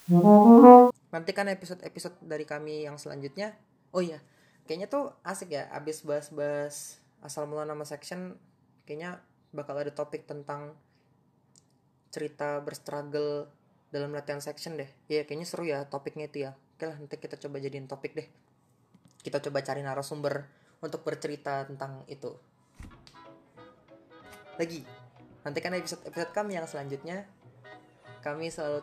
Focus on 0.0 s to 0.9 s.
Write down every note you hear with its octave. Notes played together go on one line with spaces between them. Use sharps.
F3
G#3
A#3
C#4
B3